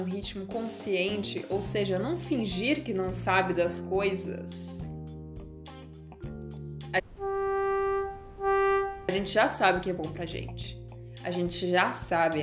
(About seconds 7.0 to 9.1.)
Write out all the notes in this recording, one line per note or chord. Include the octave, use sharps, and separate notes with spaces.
G4
G4